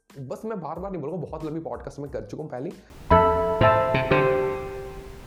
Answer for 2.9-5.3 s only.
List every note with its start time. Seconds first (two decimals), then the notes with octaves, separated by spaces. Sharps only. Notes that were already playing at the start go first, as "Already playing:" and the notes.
3.11 F2 A4 E5 B5
3.61 A2 C5 E5 A5
3.94 C3
4.11 D3 G4 C5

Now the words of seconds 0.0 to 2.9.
बस मैं बार बार नहीं बोलूँगा बहुत लंबी पॉडकास्ट में कर चुका हूँ पहले।